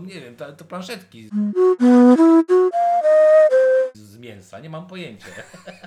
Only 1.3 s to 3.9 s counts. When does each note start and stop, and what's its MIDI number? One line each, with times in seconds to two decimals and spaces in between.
1.32 1.53 56
1.55 1.72 66
1.80 2.17 59
2.17 2.40 64
2.49 2.68 66
2.72 3.03 77
3.03 3.47 75
3.51 3.81 72